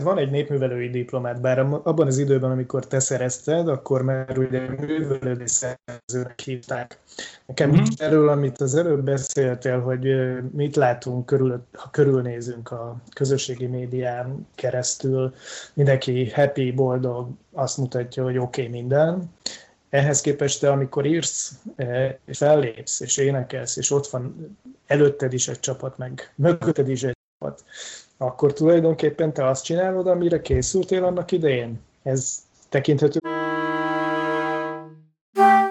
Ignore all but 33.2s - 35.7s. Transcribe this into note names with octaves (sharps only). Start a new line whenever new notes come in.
D#3 E4
A3 G4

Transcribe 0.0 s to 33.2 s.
van egy népművelői diplomát, bár abban az időben, amikor te szerezted, akkor már ugye művelői szerzőnek hívták. Nekem mm-hmm. erről, amit az előbb beszéltél, hogy mit látunk, körül, ha körülnézünk a közösségi médián keresztül, mindenki happy, boldog, azt mutatja, hogy oké okay, minden. Ehhez képest te, amikor írsz, és fellépsz, és énekelsz, és ott van előtted is egy csapat, meg mögötted is egy csapat, akkor tulajdonképpen te azt csinálod, amire készültél annak idején? Ez tekinthető